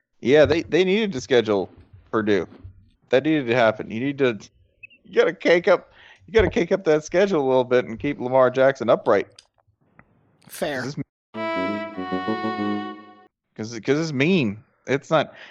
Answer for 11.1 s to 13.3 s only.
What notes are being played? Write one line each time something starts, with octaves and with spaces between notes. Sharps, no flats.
A2 E4
F#2
G#2
F#2 F#4
F#2
A2
A2
G#2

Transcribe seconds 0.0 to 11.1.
yeah, they they needed to schedule Purdue. That needed to happen. You need to, you got to cake up, you got to cake up that schedule a little bit and keep Lamar Jackson upright. Fair.